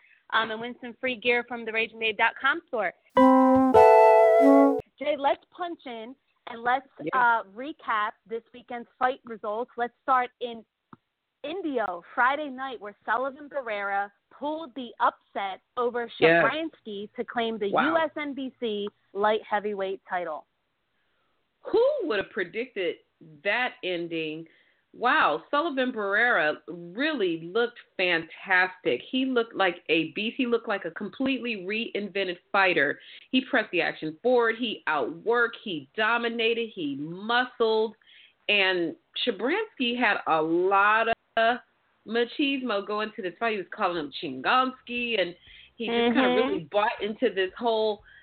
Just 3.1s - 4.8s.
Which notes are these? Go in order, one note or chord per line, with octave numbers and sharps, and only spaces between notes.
C4 C5 B5
A4 B4 E5 F#5 A5
C#4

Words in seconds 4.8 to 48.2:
Jay, let's punch in and let's yeah. uh, recap this weekend's fight results. Let's start in Indio Friday night, where Sullivan Barrera pulled the upset over Shabranskyy yeah. to claim the wow. USNBC light heavyweight title. Who would have predicted that ending? Wow, Sullivan Barrera really looked fantastic. He looked like a beast. He looked like a completely reinvented fighter. He pressed the action forward. He outworked. He dominated. He muscled. And Shabranskyy had a lot of machismo going to this fight. He was calling him Chingansky, and he just mm-hmm. kind of really bought into this whole–